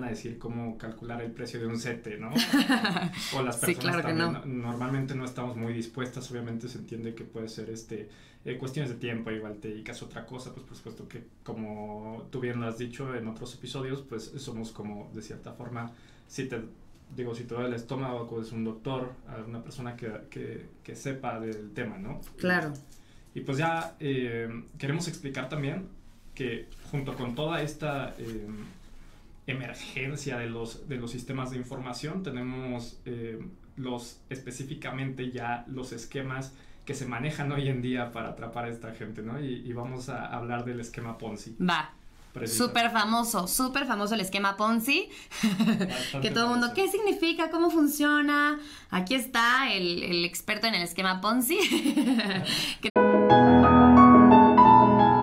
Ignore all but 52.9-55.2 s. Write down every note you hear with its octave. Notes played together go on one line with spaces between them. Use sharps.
G#3 B4
G#3
B2 G#5
E2
E2 D#6
B3
E2 C#6
G#3
G#3 A5
G#3
B5
B1 A5
G#3
G#5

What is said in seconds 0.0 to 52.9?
a decir cómo calcular el precio de un sete, ¿no? O las Sí, personas claro también no- normalmente no estamos muy dispuestas, obviamente se entiende que puede ser este eh, cuestiones de tiempo, igual te dedicas a otra cosa, pues por supuesto que como tú bien lo has dicho en otros episodios, pues somos como de cierta forma, si te digo, si te duele el estómago, acudes a un doctor, a una persona que, que, que sepa del tema, ¿no? Claro. Y pues ya eh, queremos explicar también que junto con toda esta eh, emergencia de los, de los sistemas de información, tenemos eh, los específicamente ya los esquemas que se manejan hoy en día para atrapar a esta gente, ¿no? Y, y vamos a hablar del esquema Ponzi. Va. Súper famoso, súper famoso el esquema Ponzi. Que todo el mundo. ¿qué significa? ¿Cómo funciona? Aquí está el, el experto en el esquema Ponzi que